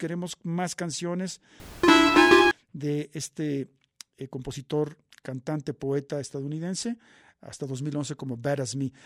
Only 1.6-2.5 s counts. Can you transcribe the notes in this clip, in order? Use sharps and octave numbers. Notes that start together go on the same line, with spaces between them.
F4
D4 E4 E5
D#4 F4 G#5
F4 G4